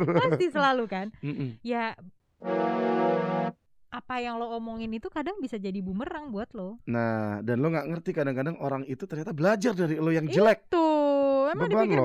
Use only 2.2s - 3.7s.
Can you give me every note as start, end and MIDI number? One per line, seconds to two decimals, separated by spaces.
2.43 3.48 52
2.43 3.48 54
2.43 3.48 58